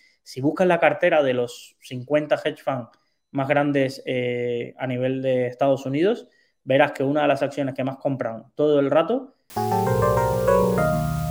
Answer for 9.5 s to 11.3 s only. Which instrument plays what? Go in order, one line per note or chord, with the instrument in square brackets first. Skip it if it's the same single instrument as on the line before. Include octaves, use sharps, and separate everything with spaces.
[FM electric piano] A2 F#4 G#4
F#3 G4 A4
B1 A#4 C5
B1 C5 D5
B1 A#4 C5
B1
F#3 B4 C#5
B1
D#2 D#5 F5
D#2